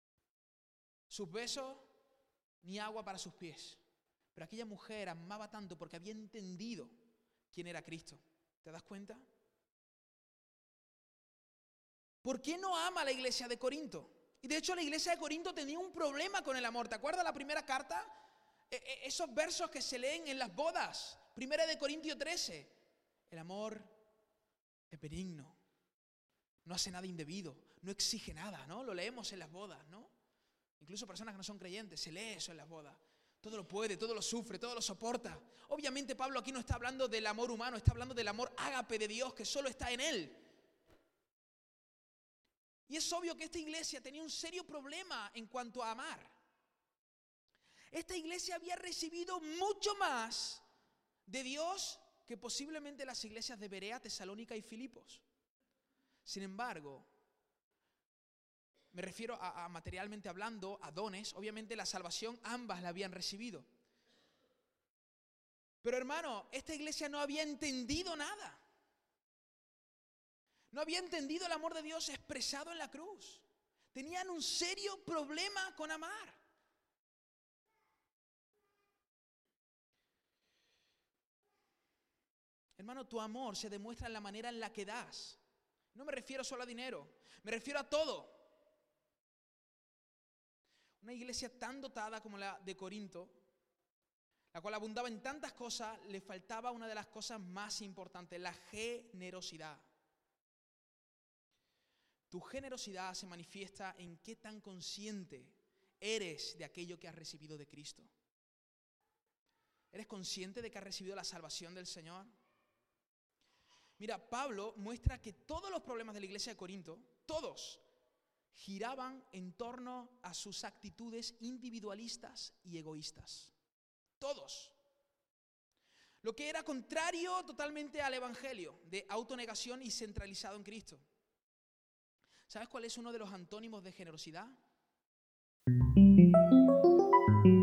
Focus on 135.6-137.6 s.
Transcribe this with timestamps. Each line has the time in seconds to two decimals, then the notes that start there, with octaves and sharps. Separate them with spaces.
135.67 B2
135.81 C#2
135.97 G3
136.18 F3
136.34 E5
136.52 C4
136.68 C#5
136.84 F4
136.99 G4
137.13 B5
137.28 G#2
137.45 F#3